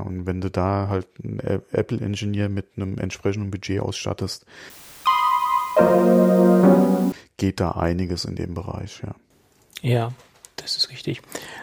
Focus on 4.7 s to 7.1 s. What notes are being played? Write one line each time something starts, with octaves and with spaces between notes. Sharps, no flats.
B5 C6 D#6
F#3 A#3 F4 A#4 C5 D#5
F#3 G3 B3 C#4